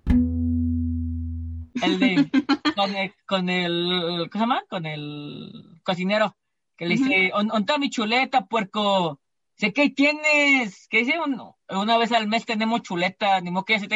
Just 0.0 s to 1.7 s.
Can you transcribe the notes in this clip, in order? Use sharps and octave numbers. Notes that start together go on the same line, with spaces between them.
E2 B3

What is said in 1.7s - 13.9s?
El de, con el, con el, ¿cómo se llama? Con el cocinero, que le dice, "On- onta mi chuleta, puerco. Dice, ¿qué tienes? Que dice, "Un- una vez al mes tenemos chuleta, ni modo que ya se te